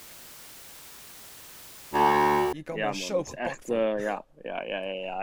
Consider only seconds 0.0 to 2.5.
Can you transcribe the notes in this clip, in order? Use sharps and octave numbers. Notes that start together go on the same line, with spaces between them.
D2